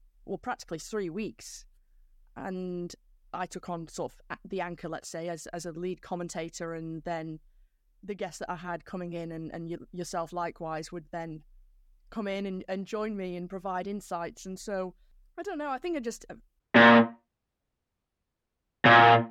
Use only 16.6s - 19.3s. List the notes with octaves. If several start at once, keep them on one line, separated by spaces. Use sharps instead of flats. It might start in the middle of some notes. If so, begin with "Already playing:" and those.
A#2
A#2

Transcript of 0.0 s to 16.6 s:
well, practically three weeks. And I took on sort of the anchor, let's say, as, as a lead commentator. And then the guests that I had coming in and, and yourself likewise would then come in and, and join me and provide insights. And so I don't know. I think I just uh,